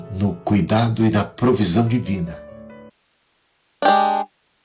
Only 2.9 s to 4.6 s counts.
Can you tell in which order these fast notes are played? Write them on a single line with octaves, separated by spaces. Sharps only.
D4 G4 G#3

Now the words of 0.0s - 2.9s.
no cuidado e na provisão divina